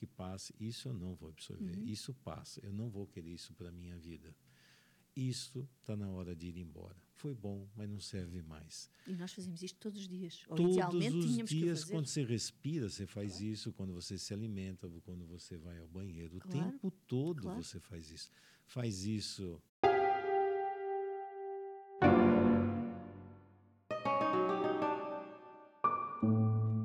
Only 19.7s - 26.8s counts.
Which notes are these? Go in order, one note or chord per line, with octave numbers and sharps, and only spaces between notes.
G4 G#4 F5
F#1 G2 F#3 A#3 F4 F#4 D5
D#5
C#4
D#4
F#3
G4
D#4
D4
D6
A2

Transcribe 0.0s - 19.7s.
que passe, isso eu não vou absorver. Uhum. Isso passa. Eu não vou querer isso para a minha vida. Isso está na hora de ir embora. Foi bom, mas não serve mais. E nós fazemos isto todos os dias. Ou todos os dias, quando você respira, você faz claro. isso. Quando você se alimenta, quando você vai ao banheiro. Claro. O tempo todo claro. você faz isso. Faz isso